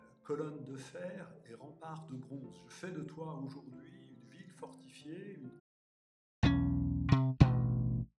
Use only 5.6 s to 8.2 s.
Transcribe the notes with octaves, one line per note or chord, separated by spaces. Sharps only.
B1 E2 E3 C#4
C3
A1 D2 B2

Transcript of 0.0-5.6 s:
colonne de fer et rempart de bronze. Je fais de toi aujourd'hui une ville fortifiée, une